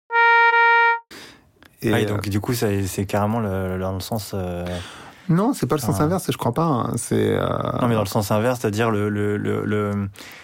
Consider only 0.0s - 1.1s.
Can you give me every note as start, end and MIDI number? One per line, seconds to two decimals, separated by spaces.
0.13 0.51 70
0.52 0.94 70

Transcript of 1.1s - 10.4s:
et, Ah, et euh, donc, du coup, c'est carrément le- dans le sens. Non, c'est pas le sens Ah. inverse, je crois pas. hein. C'est. euh, Non, mais dans le sens inverse, c'est-à-dire le, le, le, le-